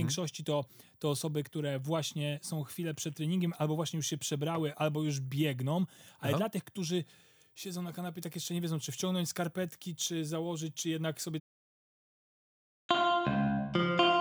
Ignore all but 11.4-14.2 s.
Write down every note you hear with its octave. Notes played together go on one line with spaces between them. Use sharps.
F4
C#2
F3
F4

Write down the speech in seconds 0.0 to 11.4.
większości to, to osoby, które właśnie są chwilę przed treningiem, albo właśnie już się przebrały, albo już biegną, ale Aha. dla tych, którzy siedzą na kanapie, tak jeszcze nie wiedzą, czy wciągnąć skarpetki, czy założyć, czy jednak sobie